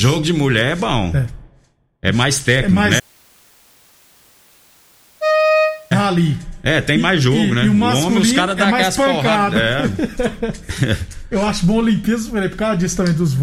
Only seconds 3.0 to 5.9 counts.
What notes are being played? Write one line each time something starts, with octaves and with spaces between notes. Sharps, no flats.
D#5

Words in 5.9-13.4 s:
rally. É, tem mais jogo, e, né? E o, o homem, os caras é dão aquelas porradas. É. Eu acho bom Olimpíadas, por causa disso também do